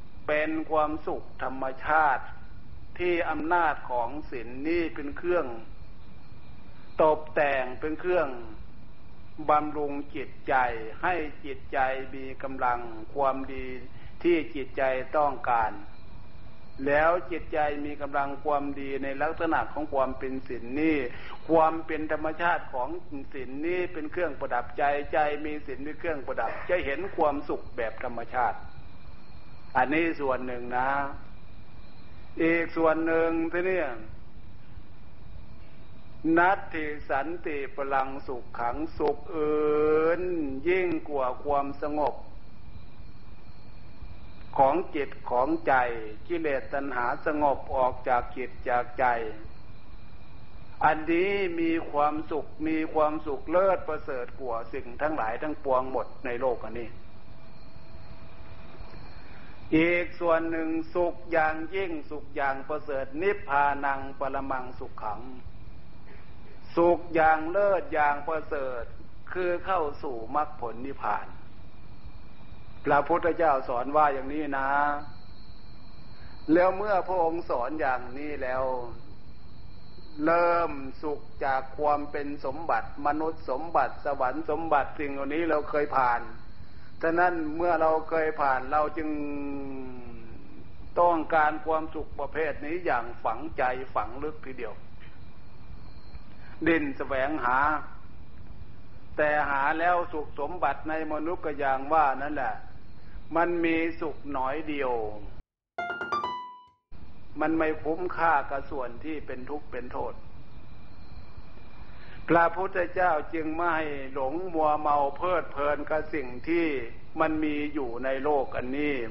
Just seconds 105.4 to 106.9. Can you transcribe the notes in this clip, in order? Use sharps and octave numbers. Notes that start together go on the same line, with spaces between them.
F5
F6
F6
D6
B5